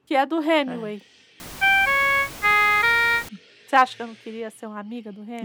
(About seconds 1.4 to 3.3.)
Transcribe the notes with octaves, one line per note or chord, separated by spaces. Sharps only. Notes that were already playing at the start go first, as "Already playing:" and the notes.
G5
C#5
G#4
A#4